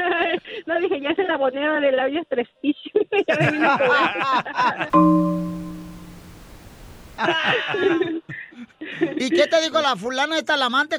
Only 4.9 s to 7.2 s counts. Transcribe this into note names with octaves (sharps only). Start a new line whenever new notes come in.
F3 D#4 C6